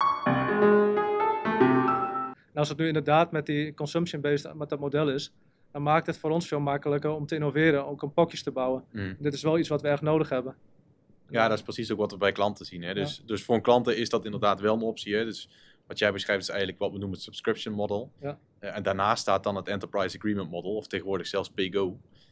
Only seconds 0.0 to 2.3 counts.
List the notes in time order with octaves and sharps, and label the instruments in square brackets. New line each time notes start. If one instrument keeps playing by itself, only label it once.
[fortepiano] C#6
C2
G#3
G#3
G#4
A4
A3
C3
E6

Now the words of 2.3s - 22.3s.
En als het nu inderdaad met die consumption-based met dat model is, dan maakt het voor ons veel makkelijker om te innoveren, ook om pokjes te bouwen. Mm. Dit is wel iets wat we echt nodig hebben. Ja, dat is precies ook wat we bij klanten zien. Hè? Dus, dus voor een klanten is dat inderdaad wel een optie. Hè? Dus wat jij beschrijft is eigenlijk wat we noemen het subscription model. Ja. Eh, en daarnaast staat dan het enterprise agreement model, of tegenwoordig zelfs pay-go.